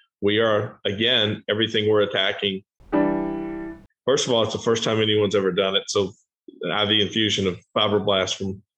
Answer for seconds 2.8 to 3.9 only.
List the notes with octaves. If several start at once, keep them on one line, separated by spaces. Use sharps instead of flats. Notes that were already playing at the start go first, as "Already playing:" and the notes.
E3 G3 D4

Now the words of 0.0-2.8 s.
we are again everything we're attacking.